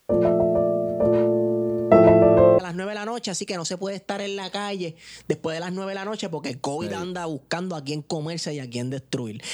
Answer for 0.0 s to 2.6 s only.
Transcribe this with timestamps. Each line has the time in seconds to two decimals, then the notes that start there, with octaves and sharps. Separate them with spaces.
0.09 A#2 F3 A3 D5
0.25 E5
0.40 E5
0.55 D5
1.00 A#2 A3 D5
1.92 A2 F3 A3 E5
2.07 E5
2.22 D5
2.37 C5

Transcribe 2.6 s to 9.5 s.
a las 9 de la noche, así que no se puede estar en la calle después de las 9 de la noche porque el COVID Sí. anda buscando a quién comerse y a quién destruir.